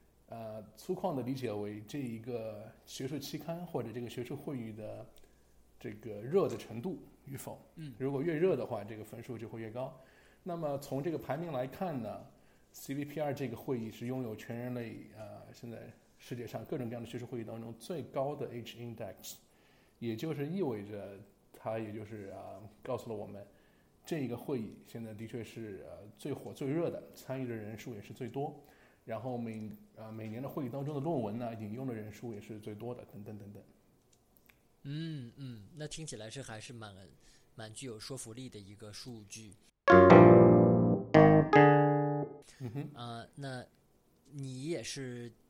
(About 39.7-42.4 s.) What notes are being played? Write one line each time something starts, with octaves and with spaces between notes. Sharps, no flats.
F#2 F4 C#5
A#1 G2 A#2 E3 F3 G3
G#1 D#3
D3 G#4